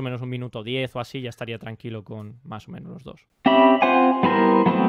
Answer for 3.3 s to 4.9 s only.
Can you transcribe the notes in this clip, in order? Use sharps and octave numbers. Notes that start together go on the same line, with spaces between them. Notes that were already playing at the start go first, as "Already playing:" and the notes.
C4 C#4 G4 E5 B5
C4 F4 C5 F#5 G#5
G3 B3 E4 A#4 C5
F#3 A3 B3 C4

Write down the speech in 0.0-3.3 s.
menos un minuto diez o así ya estaría tranquilo con más o menos los dos.